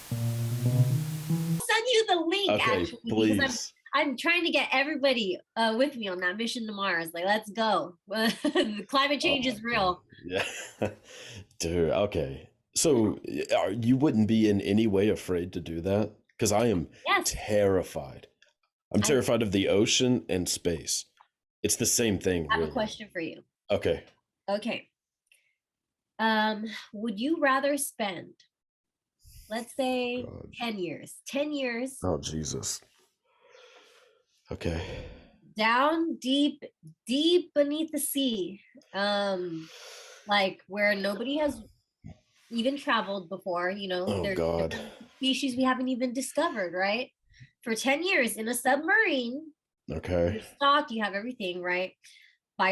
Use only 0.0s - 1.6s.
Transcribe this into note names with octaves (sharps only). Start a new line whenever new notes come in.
A#2
B2
B2
C#3
D#3
E3